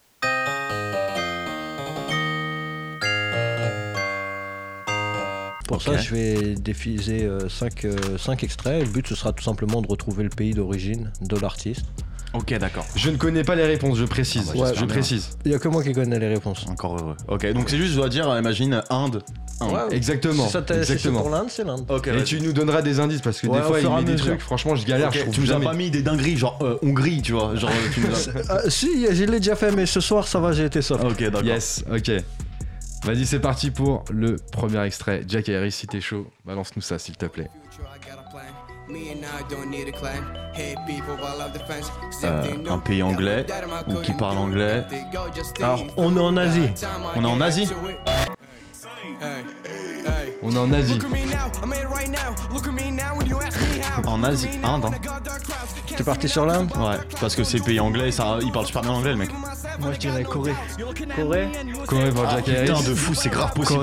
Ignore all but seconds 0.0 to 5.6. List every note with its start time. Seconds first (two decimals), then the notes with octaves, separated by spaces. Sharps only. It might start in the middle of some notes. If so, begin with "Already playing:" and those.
0.22 C3 C4 D#6 G6 A#6 D#7
0.46 C#3 C#4
0.70 G#2 G#3
0.93 G2 G3
1.08 G3
1.15 F2 F3 D#6 G6 C7 G7
1.46 D#2 D#3
1.78 C#3
1.86 D#3
1.96 C#2 C#3
2.08 D#2 D#3 D#6 A#6 C#7 G7
3.01 G#2 F6 G#6 C7 F7
3.32 A#1 A#2
3.57 A#2
3.63 G#2
3.95 G2 C#6 G6 C7
4.87 G#2 A#5 D#6 G6 C7 F7
5.14 G#2
5.18 G2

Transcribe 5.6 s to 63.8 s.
Pour ça, je vais diffuser 5 extraits. Le but ce sera tout simplement de retrouver le pays d'origine de l'artiste. Ok d'accord Je ne connais pas les réponses, je précise. Ah bah, je bien. précise. Il y a que moi qui connais les réponses. encore heureux ok donc c'est juste je dois dire euh, imagine Inde Inde. Exactement. Si ça si pour l'Inde, c'est l'Inde. ok Et tu nous donneras des indices parce que Ouais, des fois il met des trucs, franchement je galère, je tu nous as jamais. pas mis des dingueries, genre euh, Hongrie, tu vois. Genre, tu nous as... Euh, si, je l'ai déjà fait, mais ce soir ça va, j'ai été soft. ok, d'accord. Yes, ok. Vas-y, c'est parti pour le premier extrait. Jack Harris, si t'es chaud, balance-nous ça s'il te plaît. Euh, un pays anglais ou qui parle anglais. Alors, on est en Asie. On est en Asie On est en Asie. En Asie, Inde. hein. T'es parti sur l'Inde? Ouais, parce que c'est pays anglais, ça, il parle super bien anglais, le mec. Moi je dirais Corée. Corée Corée pour Jack Putain Harris. de fou, c'est grave possible.